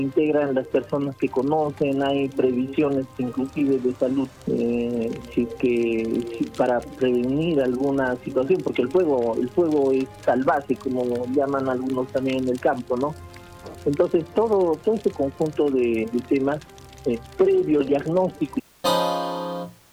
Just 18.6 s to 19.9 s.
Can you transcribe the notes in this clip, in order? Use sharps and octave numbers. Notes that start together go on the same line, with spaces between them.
F3 C#4 D#4 G#4 B4 D#6